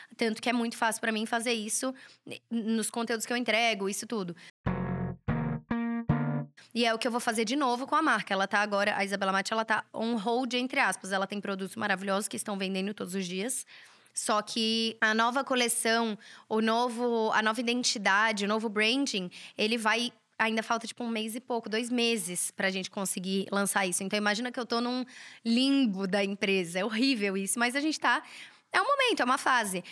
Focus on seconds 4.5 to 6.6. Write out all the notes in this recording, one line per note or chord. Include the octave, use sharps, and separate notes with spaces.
F1 F#3
F1 D#3 A#3
A#3
D3 A#3 B3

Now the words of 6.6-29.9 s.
E é o que eu vou fazer de novo com a marca. Ela tá agora, a Isabela Mate, ela tá on hold, entre aspas. Ela tem produtos maravilhosos que estão vendendo todos os dias. Só que a nova coleção, o novo, a nova identidade, o novo branding, ele vai ainda falta tipo um mês e pouco, dois meses pra gente conseguir lançar isso. Então imagina que eu tô num limbo da empresa. É horrível isso, mas a gente tá é um momento, é uma fase.